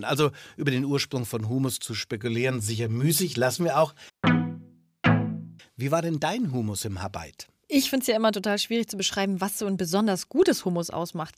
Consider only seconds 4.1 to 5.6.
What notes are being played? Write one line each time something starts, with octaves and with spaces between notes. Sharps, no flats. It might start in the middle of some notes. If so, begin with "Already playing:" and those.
G#2 E3 B3
A2 E3 B3 E4